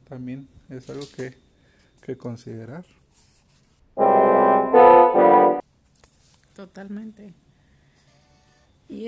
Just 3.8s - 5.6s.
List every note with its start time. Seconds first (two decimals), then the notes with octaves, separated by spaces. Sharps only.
3.97 C#2 F#2 C3 G3 G#3 C4
4.74 F3 B3 A4
5.15 D#2 D3 F3 G3 B3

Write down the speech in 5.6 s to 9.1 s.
Totalmente. Y